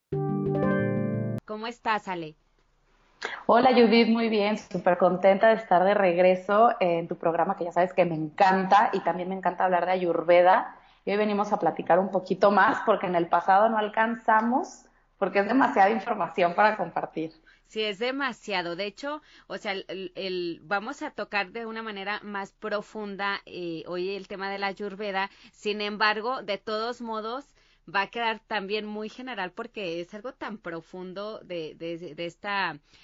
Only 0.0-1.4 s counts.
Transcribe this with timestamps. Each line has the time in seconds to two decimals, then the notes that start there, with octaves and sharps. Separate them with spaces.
0.12 D3 G4
0.29 G3 A#3
0.46 D3 G4
0.55 D5
0.63 G3 A#3 C5
0.71 D5
0.80 A#2
0.97 A3
1.14 A#2